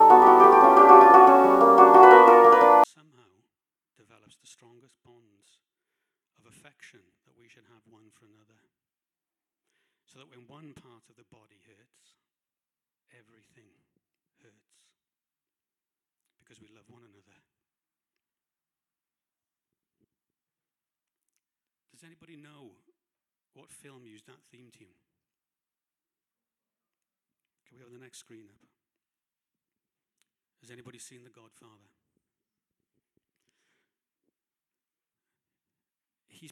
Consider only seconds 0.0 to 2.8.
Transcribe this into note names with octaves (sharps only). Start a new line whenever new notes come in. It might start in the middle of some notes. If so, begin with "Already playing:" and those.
Already playing: G3 D#4 A4
B3 F#4
E4 F#4 G4
A3 G4
G4
C#4 F4
D4 G4
F4 F#4
F4
B3 F#4
C#4
G3
A#3
D4 F#4
F4 F#4
B4
B3 A#4
F4 A#4
A#3
B4
D4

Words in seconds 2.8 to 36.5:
somehow develops the strongest bonds of affection that we should have one for another. So that when one part of the body hurts, everything hurts. Because we love one another. Does anybody know what film used that theme tune? Can we have the next screen up? Has anybody seen The Godfather? He's